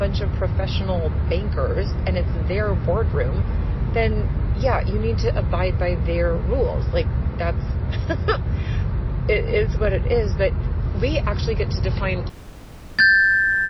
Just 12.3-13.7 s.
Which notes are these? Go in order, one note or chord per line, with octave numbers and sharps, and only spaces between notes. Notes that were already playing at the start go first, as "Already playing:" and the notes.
G6 A6